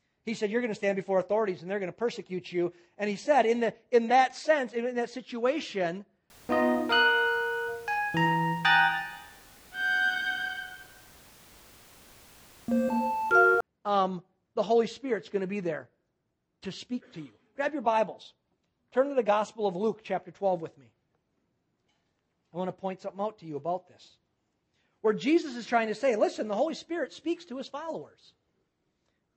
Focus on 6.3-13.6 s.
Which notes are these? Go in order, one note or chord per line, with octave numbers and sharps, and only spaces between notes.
B3 D#4 F4 D#5
A#4 F5 D#6 F#6
G#5
E3 A#5
G5 G#5 A#5 D#6 F#6 A6
F#5 G6
A#3 C5
A5
F#4 A#4 F5 F6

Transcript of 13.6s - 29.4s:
um, the Holy Spirit's going to be there to speak to you. Grab your Bibles. Turn to the Gospel of Luke, chapter 12, with me. I want to point something out to you about this. Where Jesus is trying to say, listen, the Holy Spirit speaks to his followers.